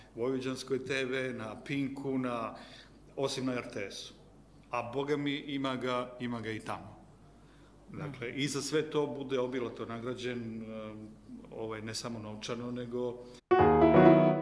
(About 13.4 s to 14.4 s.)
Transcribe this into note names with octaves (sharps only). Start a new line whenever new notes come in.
F#4
D#2 G#4
E4
D#3 F#3 B3 F#4
E4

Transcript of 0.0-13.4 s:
Vojvođanskoj TV, na Pinku, na, osim na RTS-u. A Boga mi ima ga, ima ga i tamo. Dakle, i za sve to bude obilato nagrađen, um, ovaj, ne samo novčano, nego,